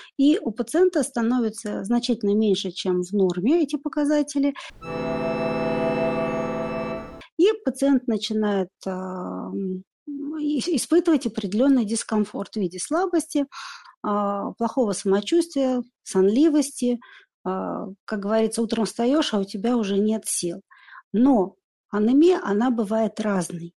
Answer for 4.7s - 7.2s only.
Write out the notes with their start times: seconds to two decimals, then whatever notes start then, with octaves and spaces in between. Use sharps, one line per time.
4.82 D2 C3 E3 E6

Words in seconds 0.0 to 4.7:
и у пациента становится значительно меньше, чем в норме эти показатели,